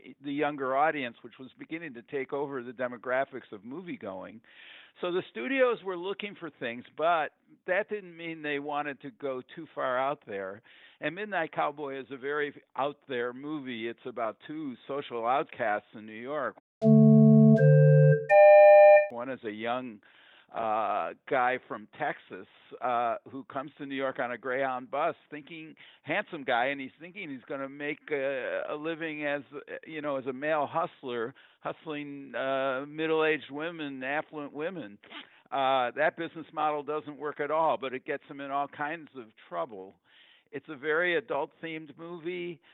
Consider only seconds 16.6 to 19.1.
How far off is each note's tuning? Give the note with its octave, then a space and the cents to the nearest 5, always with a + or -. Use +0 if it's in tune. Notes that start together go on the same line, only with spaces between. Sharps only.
D3 -5 A3 +0
D3 +20 C5 +10
D5 +40 G5 +35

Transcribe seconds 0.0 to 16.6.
the younger audience, which was beginning to take over the demographics of movie going. So the studios were looking for things, but that didn't mean they wanted to go too far out there. And Midnight Cowboy is a very out there movie. It's about two social outcasts in New York.